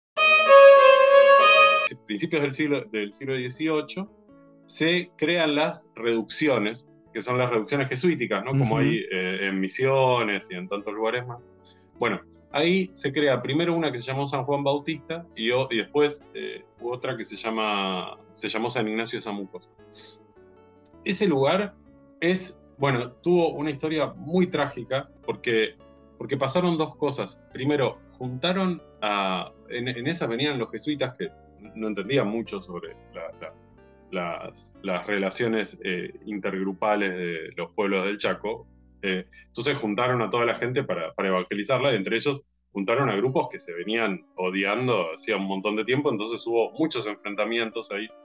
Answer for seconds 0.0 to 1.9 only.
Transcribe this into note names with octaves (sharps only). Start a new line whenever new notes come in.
D#5
C#5
C5
C#5
D#5